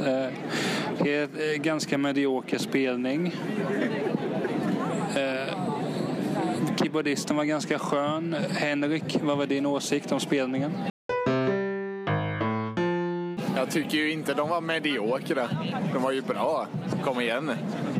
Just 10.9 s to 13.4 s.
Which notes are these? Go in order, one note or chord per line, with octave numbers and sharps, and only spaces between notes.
B4
C3
G3
G#1
A2
F3